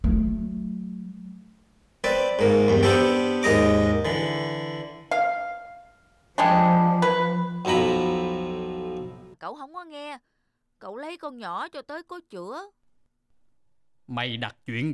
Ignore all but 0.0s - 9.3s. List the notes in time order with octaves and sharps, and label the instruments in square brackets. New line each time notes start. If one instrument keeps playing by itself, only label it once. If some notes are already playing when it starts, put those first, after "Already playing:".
[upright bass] F#3 A3
[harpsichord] C4 B4 D5
G#2 A#3
E2 G2
B3 C4 D4 G4 A4 G5
D#2 G#2 D#5 A#5 D6
D3 E3
[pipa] F5
[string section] F3 [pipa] G3 G#3 D4
[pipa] B4
[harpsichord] B1 F2 F3 A#5 B5